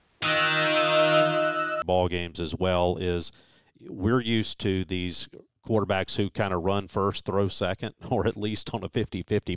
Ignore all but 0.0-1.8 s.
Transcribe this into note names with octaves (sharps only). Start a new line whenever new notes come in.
D#3 D#4 F4 D#5 E6 F#6